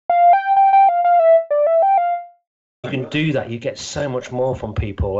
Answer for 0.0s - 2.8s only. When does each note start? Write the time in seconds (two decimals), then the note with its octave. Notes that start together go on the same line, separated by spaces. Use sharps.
0.10 F5
0.33 G5
0.57 G5
0.73 G5
0.89 F5
1.05 F5
1.19 E5
1.51 D5
1.67 E5
1.82 G5
1.98 F5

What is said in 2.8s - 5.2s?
you can do that, you get so much more from people.